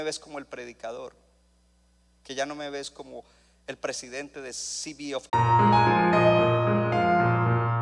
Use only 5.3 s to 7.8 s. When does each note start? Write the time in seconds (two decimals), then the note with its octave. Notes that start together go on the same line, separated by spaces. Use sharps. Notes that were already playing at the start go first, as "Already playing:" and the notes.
5.33 A#2 A#5
5.59 G#3
5.72 G#5
5.87 F3
6.13 A#2 D#5
6.39 A#2
6.67 G#3
6.92 F3 F5
7.20 A#2
7.46 A#2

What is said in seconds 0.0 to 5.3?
ves como el predicador, que ya no me ves como el presidente de CB of